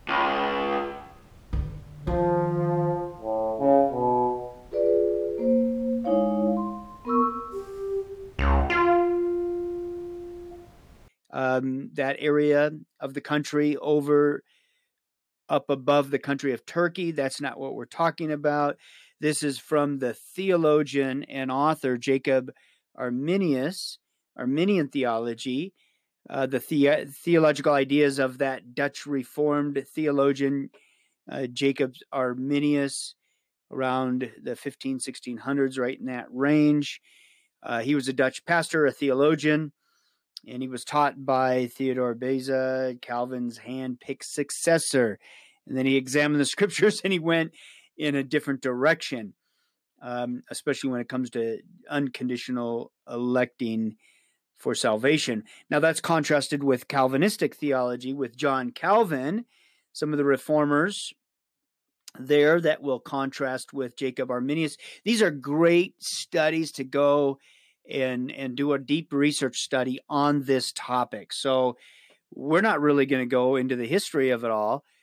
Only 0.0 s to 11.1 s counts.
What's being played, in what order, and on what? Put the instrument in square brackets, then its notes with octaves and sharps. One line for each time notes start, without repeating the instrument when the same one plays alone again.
[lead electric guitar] C#2
[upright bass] D3
[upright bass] D#3 [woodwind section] F3
[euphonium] A2
C#3
B2
[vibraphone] F4 G#4 B4 D5
A#3 C5
G#3 D#4 E4 C#5 F5
C6
B3 A#4 C#6 E6
[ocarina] G4
[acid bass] C#2
F4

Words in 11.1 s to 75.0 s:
um, that area of the country over up above the country of Turkey. That's not what we're talking about. This is from the theologian and author Jacob Arminius, Arminian theology. Uh, the, the- theological ideas of that Dutch Reformed theologian uh, Jacob Arminius around the 15, 1600s, right in that range. Uh, he was a Dutch pastor, a theologian and he was taught by Theodore Beza, Calvin's hand-picked successor. And then he examined the scriptures and he went in a different direction, um, especially when it comes to unconditional electing for salvation. Now, that's contrasted with Calvinistic theology with John Calvin, some of the reformers there that will contrast with Jacob Arminius. These are great studies to go and and do a deep research study on this topic. So we're not really going to go into the history of it all.